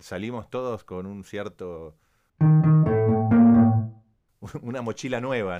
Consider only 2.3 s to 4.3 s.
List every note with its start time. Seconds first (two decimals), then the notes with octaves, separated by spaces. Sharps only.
2.41 D#3
2.64 D#3
2.86 A2 A3
3.09 A2
3.31 A2 A#3
3.54 A2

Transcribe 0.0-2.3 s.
salimos todos con un cierto,